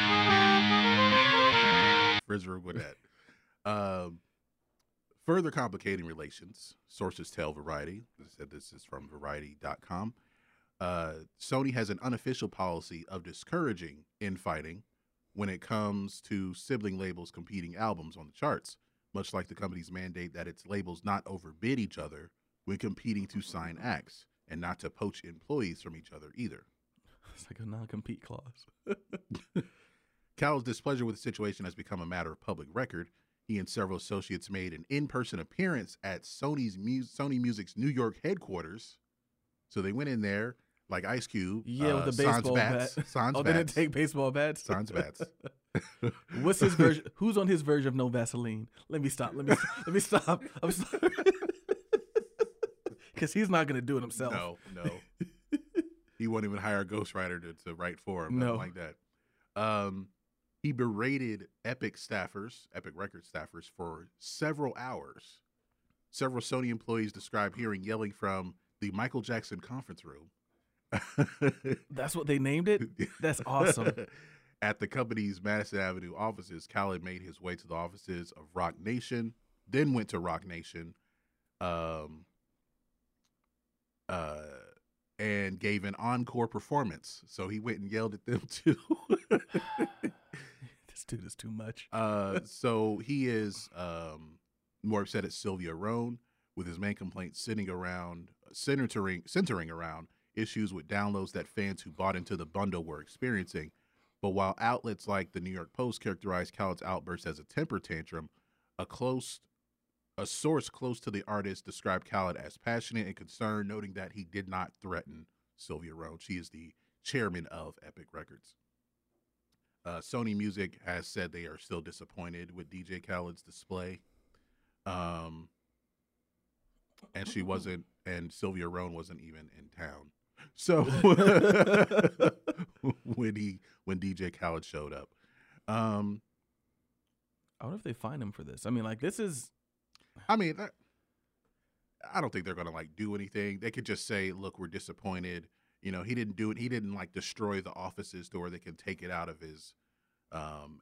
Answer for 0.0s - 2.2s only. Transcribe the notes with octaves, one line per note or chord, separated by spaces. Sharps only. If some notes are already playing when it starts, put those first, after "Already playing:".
Already playing: G#2
G#4
G#4
G#2 G4
G#4
A#4
C5
C3 C5
C#5
A#4
C5
A#2 A#4
G#2
F2
G#2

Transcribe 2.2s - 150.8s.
friends from Gwinnett. Um, further complicating relations, sources tell Variety. They said this is from Variety.com. Uh, Sony has an unofficial policy of discouraging infighting when it comes to sibling labels competing albums on the charts, much like the company's mandate that its labels not overbid each other when competing to sign acts and not to poach employees from each other either. It's like a non-compete clause. Cal's displeasure with the situation has become a matter of public record. He and several associates made an in-person appearance at Sony's Mu- Sony Music's New York headquarters. So they went in there like Ice Cube. Yeah, uh, with the sans baseball bats, bat. Sans oh, they didn't take baseball bats. sans bats. What's his version? Who's on his version of no Vaseline? Let me stop. Let me let me stop. I'm sorry. because he's not gonna do it himself. No, no. he won't even hire a ghostwriter to, to write for him. No. like that. Um, he berated Epic staffers, Epic Record staffers, for several hours. Several Sony employees described hearing yelling from the Michael Jackson conference room. That's what they named it. That's awesome. At the company's Madison Avenue offices, Khaled made his way to the offices of Roc Nation, then went to Roc Nation, um, uh, and gave an encore performance. So he went and yelled at them too. this dude is too much. uh, so he is um, more upset at Sylvia Rhone, with his main complaint sitting around centering centering around issues with downloads that fans who bought into the bundle were experiencing. But while outlets like the New York Post characterized Khaled's outburst as a temper tantrum, a close a source close to the artist described Khaled as passionate and concerned, noting that he did not threaten Sylvia Rhone. She is the chairman of Epic Records. Uh, Sony Music has said they are still disappointed with DJ Khaled's display. Um, and she wasn't, and Sylvia Rhone wasn't even in town. So when he when DJ Khaled showed up, um, I wonder if they find him for this. I mean, like this is I mean, I, I don't think they're gonna like do anything. They could just say, "Look, we're disappointed." You know, he didn't do it. He didn't like destroy the offices to where they can take it out of his, um,